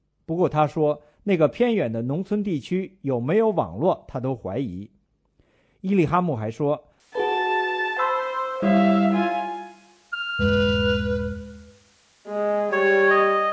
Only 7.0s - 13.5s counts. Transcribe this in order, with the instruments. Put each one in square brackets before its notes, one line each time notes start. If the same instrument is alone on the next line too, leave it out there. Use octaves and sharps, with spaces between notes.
[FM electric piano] F#4 G#4 B4 [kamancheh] A5
[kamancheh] C5 [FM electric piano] B5 C6 E6
[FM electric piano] G3 E4 C#5 [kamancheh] E5 F5
[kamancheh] F4 G#5
[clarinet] F6
[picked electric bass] D#1 G2 G#3 [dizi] B4
[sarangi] G#3
[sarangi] G3 [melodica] C#5
[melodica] D#5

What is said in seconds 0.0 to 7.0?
不过，他说那个偏远的农村地区有没有网络，他都怀疑。伊利哈木还说，